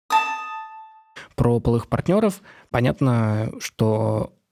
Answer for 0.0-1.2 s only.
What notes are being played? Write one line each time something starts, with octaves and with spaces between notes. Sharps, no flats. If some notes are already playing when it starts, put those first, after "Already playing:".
A5 D#6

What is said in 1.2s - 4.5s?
про полых партнеров. Понятно, что